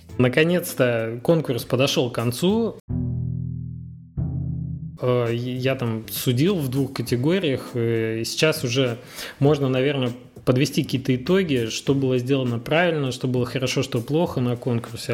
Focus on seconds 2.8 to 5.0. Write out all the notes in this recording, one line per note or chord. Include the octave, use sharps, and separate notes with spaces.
E2 B2
E2 C3 D#3 E3